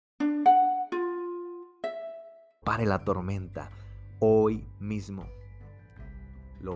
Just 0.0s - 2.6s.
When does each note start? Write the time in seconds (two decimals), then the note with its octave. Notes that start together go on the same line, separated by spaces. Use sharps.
0.20 D4
0.46 F#5
0.92 F4
1.84 E5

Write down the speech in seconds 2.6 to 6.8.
pare la tormenta, hoy mismo. Lo